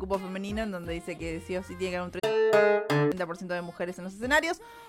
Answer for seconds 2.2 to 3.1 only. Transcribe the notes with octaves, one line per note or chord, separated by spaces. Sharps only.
A3
G#3
D3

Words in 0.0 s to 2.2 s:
cupo femenino en donde dice que sí o sí tiene que haber